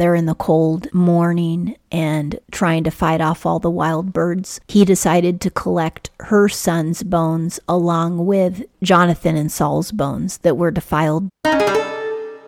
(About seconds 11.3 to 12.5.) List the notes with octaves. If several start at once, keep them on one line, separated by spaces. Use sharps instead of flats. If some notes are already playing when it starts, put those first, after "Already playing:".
D#4
C#4
G#4
G3
A4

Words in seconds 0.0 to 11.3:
there in the cold morning and trying to fight off all the wild birds, he decided to collect her son's bones along with Jonathan and Saul's bones that were defiled